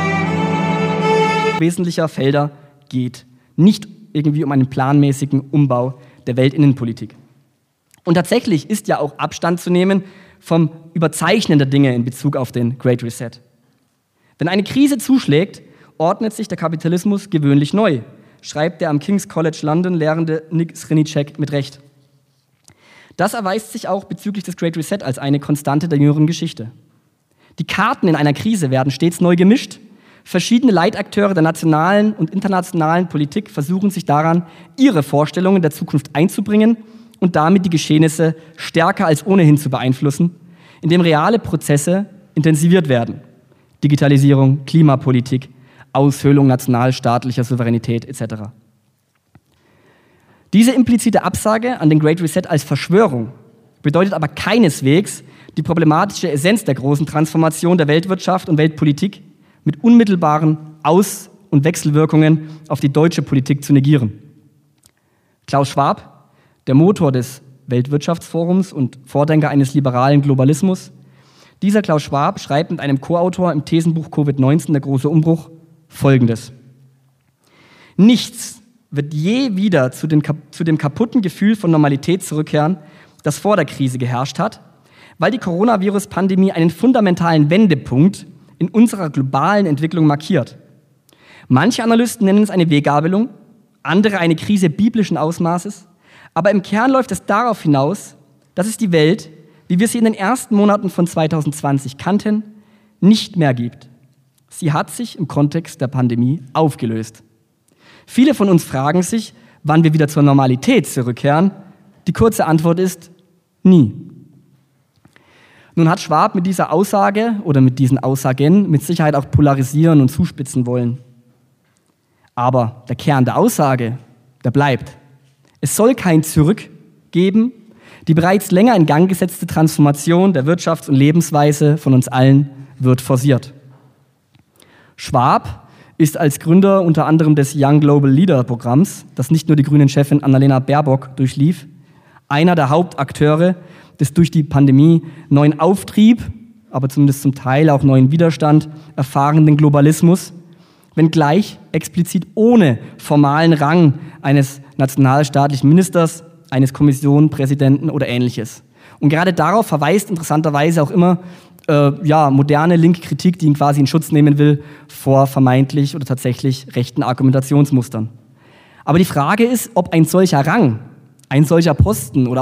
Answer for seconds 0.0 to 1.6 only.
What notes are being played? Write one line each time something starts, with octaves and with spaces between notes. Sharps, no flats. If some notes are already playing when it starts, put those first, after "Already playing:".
Already playing: F#2 E3 G3 G4
A4
A4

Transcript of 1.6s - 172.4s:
wesentlicher Felder geht, nicht irgendwie um einen planmäßigen Umbau der Weltinnenpolitik. Und tatsächlich ist ja auch Abstand zu nehmen vom Überzeichnen der Dinge in Bezug auf den Great Reset. Wenn eine Krise zuschlägt, ordnet sich der Kapitalismus gewöhnlich neu, schreibt der am King's College London lehrende Nick Srinicek mit Recht. Das erweist sich auch bezüglich des Great Reset als eine Konstante der jüngeren Geschichte. Die Karten in einer Krise werden stets neu gemischt. Verschiedene Leitakteure der nationalen und internationalen Politik versuchen sich daran, ihre Vorstellungen der Zukunft einzubringen und damit die Geschehnisse stärker als ohnehin zu beeinflussen, indem reale Prozesse intensiviert werden. Digitalisierung, Klimapolitik, Aushöhlung nationalstaatlicher Souveränität etc. Diese implizite Absage an den Great Reset als Verschwörung bedeutet aber keineswegs die problematische Essenz der großen Transformation der Weltwirtschaft und Weltpolitik mit unmittelbaren Aus- und Wechselwirkungen auf die deutsche Politik zu negieren. Klaus Schwab, der Motor des Weltwirtschaftsforums und Vordenker eines liberalen Globalismus, dieser Klaus Schwab schreibt mit einem Co-Autor im Thesenbuch Covid-19 Der große Umbruch Folgendes. Nichts wird je wieder zu, den, zu dem kaputten Gefühl von Normalität zurückkehren, das vor der Krise geherrscht hat, weil die Coronavirus-Pandemie einen fundamentalen Wendepunkt in unserer globalen Entwicklung markiert. Manche Analysten nennen es eine Weggabelung, andere eine Krise biblischen Ausmaßes, aber im Kern läuft es darauf hinaus, dass es die Welt, wie wir sie in den ersten Monaten von 2020 kannten, nicht mehr gibt. Sie hat sich im Kontext der Pandemie aufgelöst. Viele von uns fragen sich, wann wir wieder zur Normalität zurückkehren. Die kurze Antwort ist nie. Nun hat Schwab mit dieser Aussage oder mit diesen Aussagen mit Sicherheit auch polarisieren und zuspitzen wollen. Aber der Kern der Aussage, der bleibt. Es soll kein Zurück geben. Die bereits länger in Gang gesetzte Transformation der Wirtschafts- und Lebensweise von uns allen wird forciert. Schwab ist als Gründer unter anderem des Young Global Leader Programms, das nicht nur die grünen Chefin Annalena Baerbock durchlief, einer der Hauptakteure des durch die Pandemie neuen Auftrieb, aber zumindest zum Teil auch neuen Widerstand erfahrenen Globalismus, wenngleich explizit ohne formalen Rang eines nationalstaatlichen Ministers, eines Kommissionpräsidenten oder ähnliches. Und gerade darauf verweist interessanterweise auch immer äh, ja, moderne linke Kritik, die ihn quasi in Schutz nehmen will vor vermeintlich oder tatsächlich rechten Argumentationsmustern. Aber die Frage ist, ob ein solcher Rang, ein solcher Posten oder